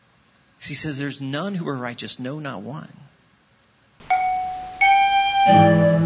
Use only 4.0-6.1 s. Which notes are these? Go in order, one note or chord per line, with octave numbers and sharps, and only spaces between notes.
F#5
G5 C#7
G#2 E3 D5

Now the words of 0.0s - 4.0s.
He says, There's none who are righteous, no, not one.